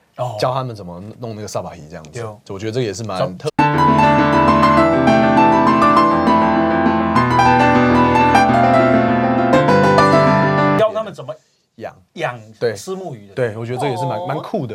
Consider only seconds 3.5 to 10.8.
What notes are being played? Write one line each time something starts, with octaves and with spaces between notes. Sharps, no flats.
D3 A5
E2 B5
A3
A5
D4
D3
E2 B5
A3 C6
D4 C6
E3 E5
C3
A3 G5
D4
E3 A5
C3 B5
A3 C6
D4 D6
E3 C6
F2
A3 B5
F2
E3
F2
A3
F2
B2 C6
E2 B5
G5
B3 A5
D4 A5
B2
E2
B5
B3
A5
D4
A3 G5
B2 F5
C4
E5
F4
A3
B2
C4
F4
D3 C5
G2 B4
G3 B4
D4 D5
D3 E5
G2
G3
D4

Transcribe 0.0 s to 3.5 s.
教他们怎么弄那个萨巴鱼这样子，我觉得这个也是蛮特别。